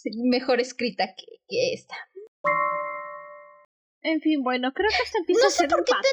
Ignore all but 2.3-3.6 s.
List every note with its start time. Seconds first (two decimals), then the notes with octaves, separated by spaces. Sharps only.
2.44 D5 C6 C#6 E6 A#6 C7